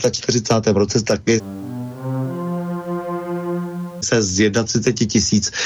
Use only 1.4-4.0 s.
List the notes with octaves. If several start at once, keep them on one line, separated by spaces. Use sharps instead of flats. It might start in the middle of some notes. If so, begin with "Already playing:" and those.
Already playing: G2
B2
C3
F3